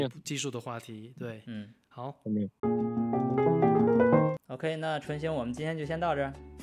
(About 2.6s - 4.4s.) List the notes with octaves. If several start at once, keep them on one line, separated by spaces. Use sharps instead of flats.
A#2 G#4
A#2
A#2
C3 G4
C3
G#4
E3
A#2 G4
A#2 G#4
A#4
A#2 B4
D#3 C5